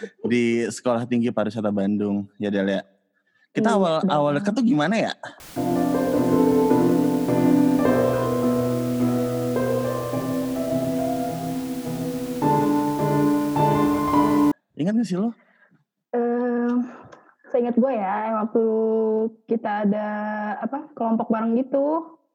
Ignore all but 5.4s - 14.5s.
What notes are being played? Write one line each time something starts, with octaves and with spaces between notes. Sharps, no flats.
C3 F3 B3 D4 F5
D5
C5
C3 F3 B3 D4 B4
A4
A4
C3 F3 B3 D4 B4
C3 F3 B3 D4
D5
B2 B3 E4 C5
B4
B2 B3 E4
B2 B3 E4
B2 B3 E4 C5
D5
C3 E3 B3 D5
D5
E5
C3 E3 B3 E5
F5
C3 E3 B3
C3 E3 B3
D3 G#3 D4 A5
D3 G#3 D4
D3 G#3 D4 A5
C6
C6
C6
D3 G#3 D4 B5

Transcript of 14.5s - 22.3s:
Ingat gak sih lo? Uh, seingat gue ya waktu kita ada apa kelompok bareng gitu.